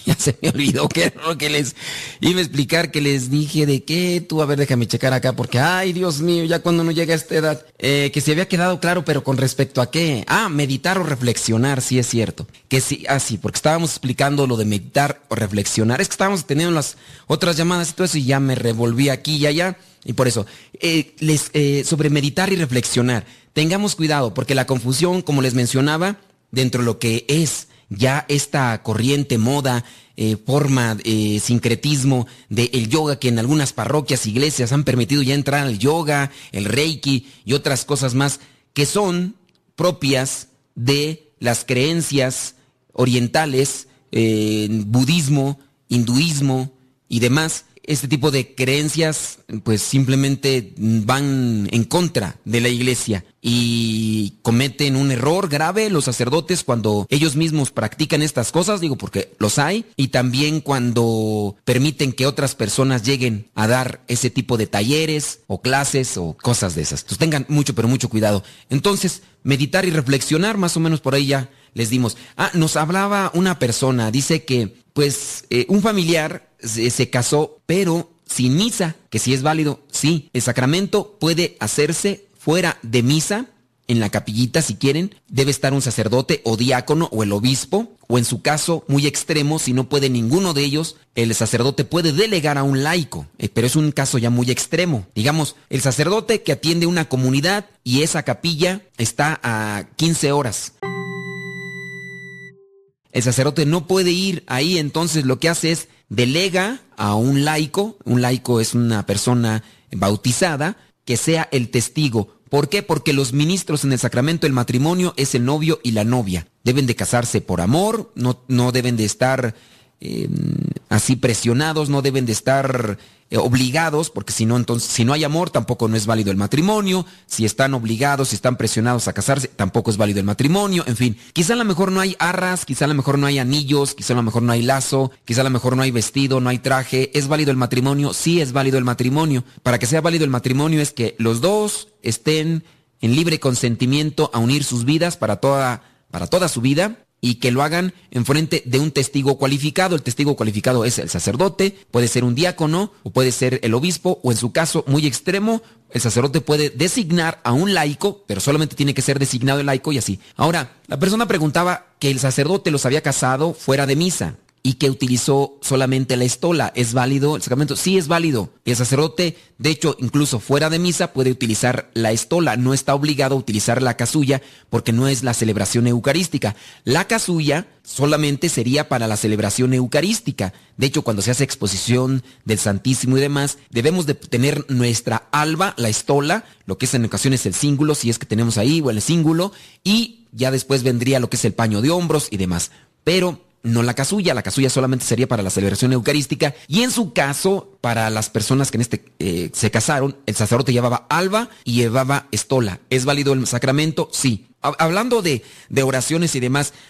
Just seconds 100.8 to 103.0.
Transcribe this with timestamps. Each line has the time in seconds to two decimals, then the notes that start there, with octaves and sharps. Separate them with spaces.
100.83 C3 F3 F#3 G4 C6 B6